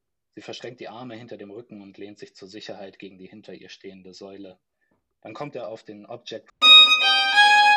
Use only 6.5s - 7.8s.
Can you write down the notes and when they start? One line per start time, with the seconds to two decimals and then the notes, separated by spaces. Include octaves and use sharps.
6.62 D#6
7.01 G5
7.34 G#5